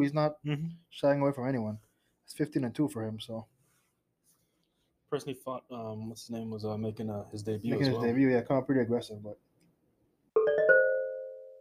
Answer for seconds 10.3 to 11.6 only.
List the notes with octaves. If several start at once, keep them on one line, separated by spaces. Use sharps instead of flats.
A4
D5
D#5
C5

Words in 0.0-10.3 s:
He's not Mm-hmm. shying away from anyone. It's fifteen and two for him. So Person he fought, um, what's his name, was uh, making uh, his debut making as his well. debut, yeah, come out pretty aggressive, but